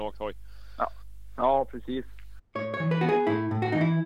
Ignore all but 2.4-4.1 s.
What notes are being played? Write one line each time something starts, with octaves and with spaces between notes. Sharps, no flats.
A2 C#5
C#5
E3
B4
B3 F#4
G#4
A2 E4
A2
F#4
E3 D#4
E4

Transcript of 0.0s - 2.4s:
åka hoj. Ja, ja precis.